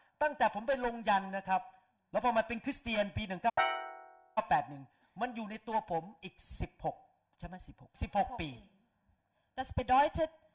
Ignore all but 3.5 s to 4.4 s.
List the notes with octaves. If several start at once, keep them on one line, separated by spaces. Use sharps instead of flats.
E5 F#5 G5 A#5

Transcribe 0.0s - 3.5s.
ตั้งแต่ผมไปลงยันนะครับแล้วพอมาเป็นคริสเตียนปี